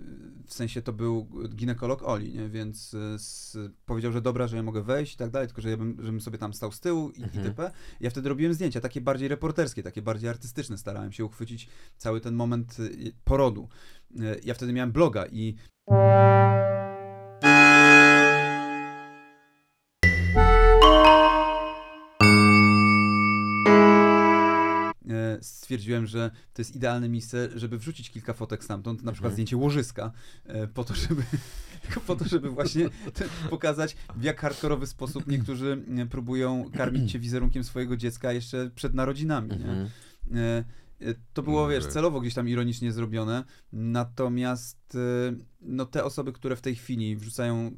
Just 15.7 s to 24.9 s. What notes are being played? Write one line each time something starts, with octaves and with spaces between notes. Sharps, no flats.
A2 G3
D3 G#5
F2 B6
E1 A4 F#5
D#4 C6 C#6
A#5 C6
G#2 D6 C#7
G#3 E4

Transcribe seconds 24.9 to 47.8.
e, stwierdziłem, że to jest idealne miejsce, żeby wrzucić kilka fotek stamtąd, na przykład Mhm. zdjęcie łożyska, e, po to, żeby, tylko po to, żeby właśnie pokazać, w jak hardkorowy sposób niektórzy e, próbują karmić cię wizerunkiem swojego dziecka jeszcze przed narodzinami. Nie? Mhm. E, e, To było, No wiesz, tak. celowo gdzieś tam ironicznie zrobione, natomiast e, no, te osoby, które w tej chwili wrzucają